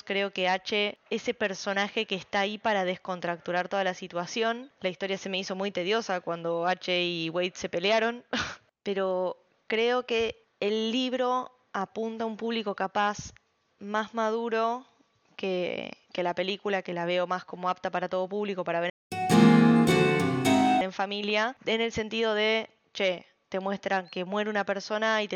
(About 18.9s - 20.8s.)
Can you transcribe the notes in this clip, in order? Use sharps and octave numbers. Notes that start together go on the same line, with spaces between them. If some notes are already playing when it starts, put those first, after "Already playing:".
F#4
E3 G#3 A#3 C4 D4 F4
D3 F3 F#4 C5
C3
G#3 C4 D#4 E4 E5 F#5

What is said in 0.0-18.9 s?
Creo que H, ese personaje que está ahí para descontracturar toda la situación. La historia se me hizo muy tediosa cuando H y Wade se pero creo que el libro apunta a un público capaz más maduro que, que la película, que la veo más como apta para todo público, para ver